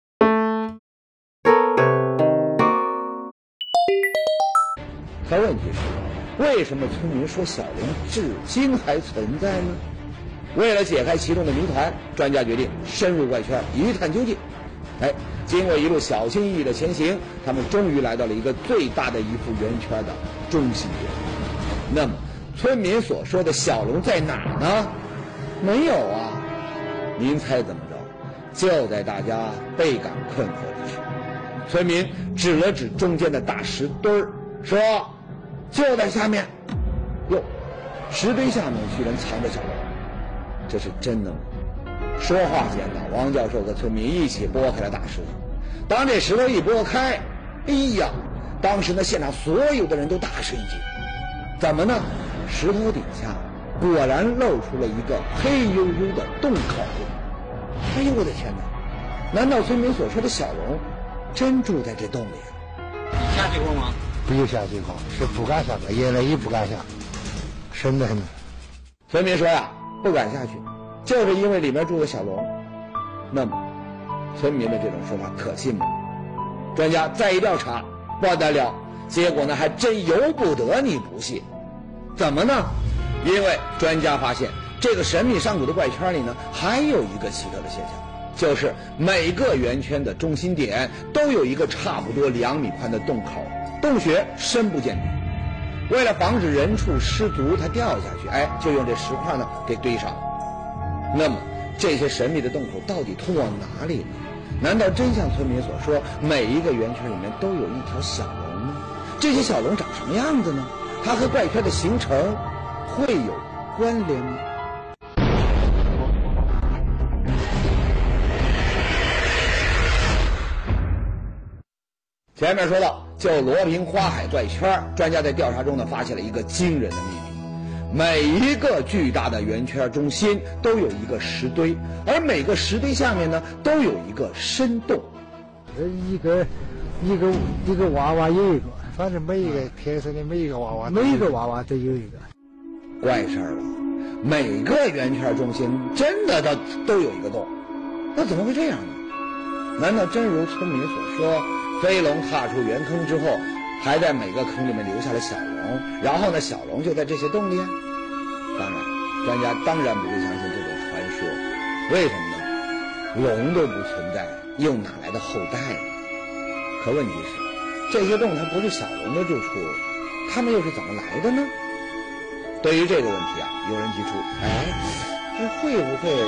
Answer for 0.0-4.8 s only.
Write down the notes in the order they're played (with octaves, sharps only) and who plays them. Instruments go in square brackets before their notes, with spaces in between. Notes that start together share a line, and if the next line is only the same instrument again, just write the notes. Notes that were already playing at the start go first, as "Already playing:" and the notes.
[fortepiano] A3
[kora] B3 A4 A#4 C#5
C3 B4 C#5
D#3
A#3 C4 F#4 D5
[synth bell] F#7
F5
G4
B6
D#5
D#5
G5
E6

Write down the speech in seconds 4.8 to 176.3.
可问题是，为什么村民说小龙至今还存在呢？为了解开其中的谜团，专家决定深入怪圈一探究竟。哎，经过一路小心翼翼的前行，他们终于来到了一个最大的一副圆圈的中心点。那么，村民所说的小龙在哪呢？没有啊！您猜怎么着？就在大家倍感困惑之时，村民指了指中间的大石堆儿，说。就在下面，哟，石堆下面居然藏着小龙，这是真的吗？说话间呢，王教授和村民一起拨开了大石头。当这石头一拨开，哎呀，当时呢，现场所有的人都大吃一惊。怎么呢？石头底下果然露出了一个黑黝黝的洞口。哎呦，我的天哪！难道村民所说的小龙真住在这洞里？你下去过吗？不有下去过，是不敢下的，原来也不敢下，深得很。村民说呀，不敢下去，就是因为里面住着小龙。那么，村民的这种说法可信吗？专家再一调查，不得了，结果呢还真由不得你不信。怎么呢？因为专家发现，这个神秘上古的怪圈里呢，还有一个奇特的现象，就是每个圆圈的中心点都有一个差不多两米宽的洞口。洞穴深不见底，为了防止人畜失足它掉下去，哎，就用这石块呢给堆上。那么这些神秘的洞口到底通往哪里呢？难道真像村民所说，每一个圆圈里面都有一条小龙吗？这些小龙长什么样子呢？它和怪圈的形成会有关联吗？前面说到，就罗平花海怪圈，专家在调查中呢，发现了一个惊人的秘密：每一个巨大的圆圈中心都有一个石堆，而每个石堆下面呢，都有一个深洞。呃，一个一个一个娃娃有一个，反正每一个天生的每一个娃娃，每一个娃娃都有一个。怪事儿了，每个圆圈中心真的都都有一个洞，那怎么会这样呢？难道真如村民所说？飞龙踏出圆坑之后，还在每个坑里面留下了小龙，然后呢，小龙就在这些洞里。当然，专家当然不会相信这种传说。为什么呢？龙都不存在，又哪来的后代呢？可问题是，这些洞它不是小龙的住处，它们又是怎么来的呢？对于这个问题啊，有人提出：哎，这会不会